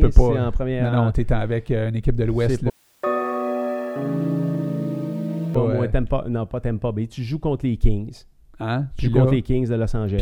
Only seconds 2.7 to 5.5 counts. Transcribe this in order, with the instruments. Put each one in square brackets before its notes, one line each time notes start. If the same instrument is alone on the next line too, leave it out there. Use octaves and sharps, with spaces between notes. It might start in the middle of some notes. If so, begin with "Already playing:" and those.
[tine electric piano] B3 F#4 [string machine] A#4 E5 G#5 [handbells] D5 C#6 D#6
[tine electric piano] C#3 [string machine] E3 A3 D#4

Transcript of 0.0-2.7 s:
peux pas- c'est en première. Non, non, tu es avec euh, une équipe de l'Ouest, là.